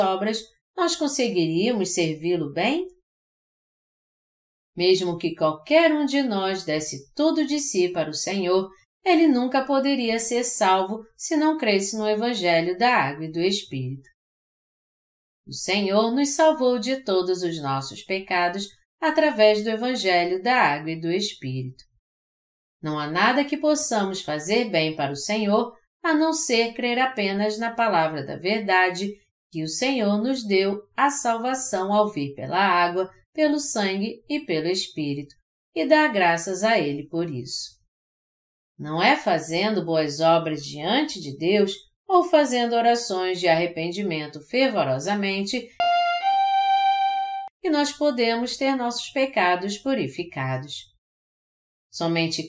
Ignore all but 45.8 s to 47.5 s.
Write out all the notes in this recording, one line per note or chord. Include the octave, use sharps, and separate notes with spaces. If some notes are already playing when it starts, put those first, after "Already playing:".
Already playing: F5
G5